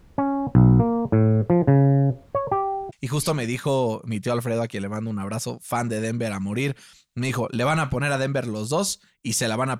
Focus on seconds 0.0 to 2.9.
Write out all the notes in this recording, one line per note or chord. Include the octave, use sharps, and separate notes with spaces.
C#4
B1
A#3
A2
F3
C#3
C#5
G4